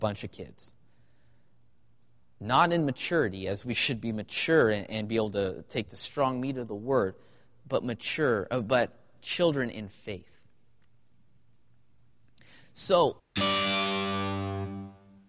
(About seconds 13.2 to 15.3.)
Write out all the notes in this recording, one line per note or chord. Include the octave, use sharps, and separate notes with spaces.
G2 D5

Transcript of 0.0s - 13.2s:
bunch of kids. Not in maturity, as we should be mature and, and be able to take the strong meat of the word, but mature, uh, but children in faith. So,